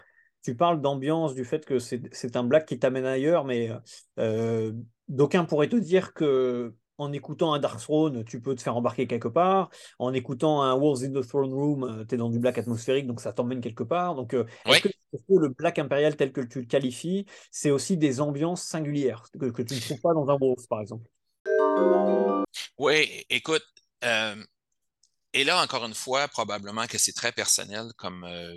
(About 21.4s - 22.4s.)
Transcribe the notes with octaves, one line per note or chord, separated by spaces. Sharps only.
G4 A4 D#5
D4 G4 D#5 A#5 C6 D6
G3 F4 F#4 C5 D#6
F5 G5
G#3 A#3 G4 B4
D4